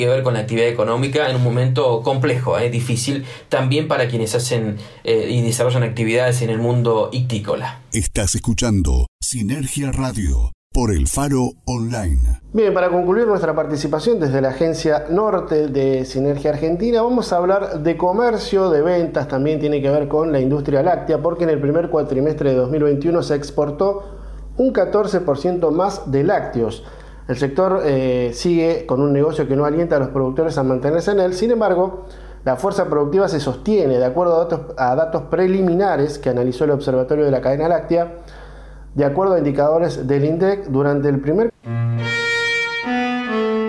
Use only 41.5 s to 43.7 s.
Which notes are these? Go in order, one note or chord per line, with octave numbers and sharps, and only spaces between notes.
A#2
A#4
B3
A3